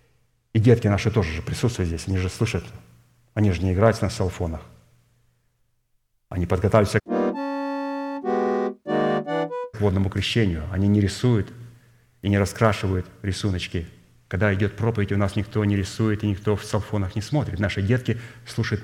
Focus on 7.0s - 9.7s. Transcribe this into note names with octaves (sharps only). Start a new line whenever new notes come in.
G3 A#3 B3 D#4 F4
C#4 A5
G#3 B3 F#4 G4
D#3 G#3 A#3 D#4 F#4 D5
E3 D4 D5 F#5
B4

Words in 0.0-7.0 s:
и детки наши тоже же присутствуют здесь, они же слышат, они же не играют на селфонах. Они подготавливаются